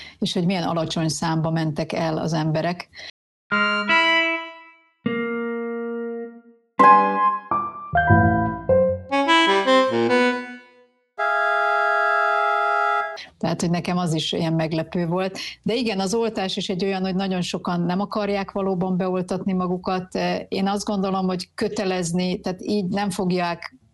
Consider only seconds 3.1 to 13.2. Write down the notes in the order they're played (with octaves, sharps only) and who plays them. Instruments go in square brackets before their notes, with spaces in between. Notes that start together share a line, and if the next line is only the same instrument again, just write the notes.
[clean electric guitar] G#3 [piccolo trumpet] F6
[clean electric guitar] E4 [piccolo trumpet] B5
[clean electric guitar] A#3
[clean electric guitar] G3 D4 B4 [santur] G#5 C6
[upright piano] D6
[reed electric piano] D#2 F5 G6
[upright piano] A1 B5
[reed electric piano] F#2 [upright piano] C5
[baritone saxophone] C#4
E4
G3
C4
A#2
B3
[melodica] G#4 E5 F5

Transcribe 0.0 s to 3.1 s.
és hogy milyen alacsony számba mentek el az emberek.